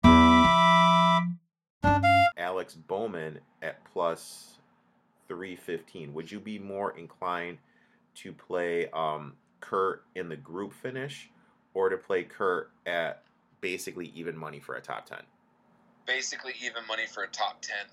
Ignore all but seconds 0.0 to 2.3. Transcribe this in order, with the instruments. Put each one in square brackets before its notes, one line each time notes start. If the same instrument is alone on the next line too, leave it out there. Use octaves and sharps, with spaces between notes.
[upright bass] E2 F#3 [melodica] E5 B5 D6
[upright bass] F3
[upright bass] G2 C#4 [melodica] D4
[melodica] F5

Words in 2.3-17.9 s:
Alex Bowman at plus 315. Would you be more inclined to play um, Kurt in the group finish or to play Kurt at basically even money for a top 10? Basically, even money for a top 10.